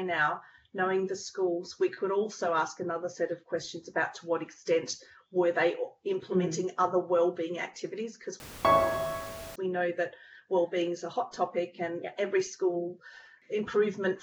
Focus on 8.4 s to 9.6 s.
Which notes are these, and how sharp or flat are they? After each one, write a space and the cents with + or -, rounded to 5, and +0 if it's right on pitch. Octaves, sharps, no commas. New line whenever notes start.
C#5 +0 E5 +0 C#6 +0